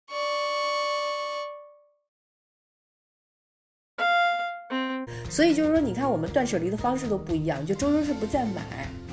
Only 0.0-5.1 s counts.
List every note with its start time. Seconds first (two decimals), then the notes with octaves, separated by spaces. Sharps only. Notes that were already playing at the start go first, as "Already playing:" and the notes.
0.11 D5 C#6
3.98 F5
4.70 C4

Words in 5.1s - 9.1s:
所以就是说，你看我们断舍离的方式都不一样，就周周是不再买，